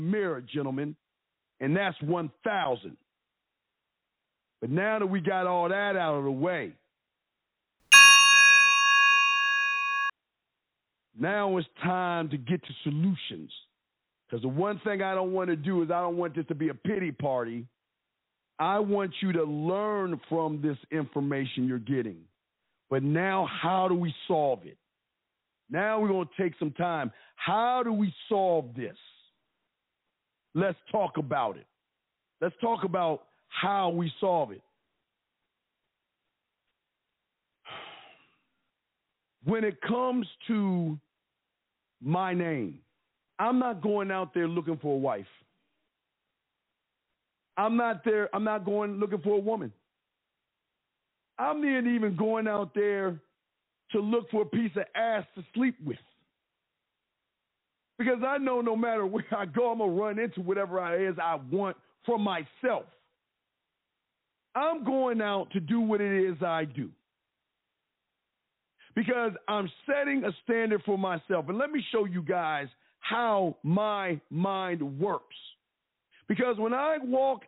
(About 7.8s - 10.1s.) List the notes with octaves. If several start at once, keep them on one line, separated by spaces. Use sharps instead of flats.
C#6 G#6 D#7 F7